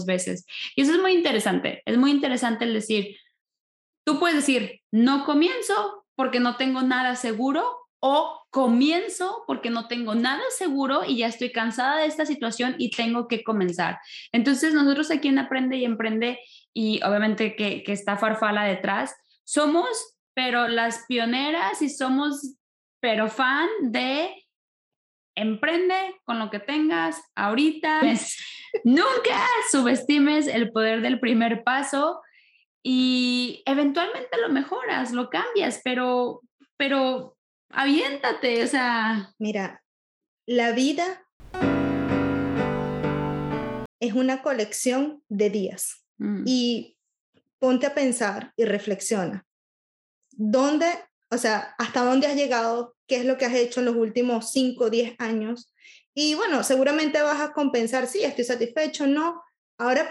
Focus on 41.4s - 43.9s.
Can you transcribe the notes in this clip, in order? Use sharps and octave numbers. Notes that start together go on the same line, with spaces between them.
F#4
F#2 C#3 G3 B3 E4
F#2 C#3 G3 B3
D2 D3 G3 B3
D2 D3 G3 B3
B2 A3 D4
D4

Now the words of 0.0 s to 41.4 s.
veces. Y eso es muy interesante. Es muy interesante el decir, tú puedes decir, no comienzo porque no tengo nada seguro o comienzo porque no tengo nada seguro y ya estoy cansada de esta situación y tengo que comenzar. Entonces nosotros aquí en Aprende y Emprende y obviamente que, que está Farfala detrás, somos pero las pioneras y somos pero fan de emprende con lo que tengas ahorita. Pues, nunca subestimes el poder del primer paso y eventualmente lo mejoras, lo cambias, pero, pero aviéntate, o sea. Mira, la vida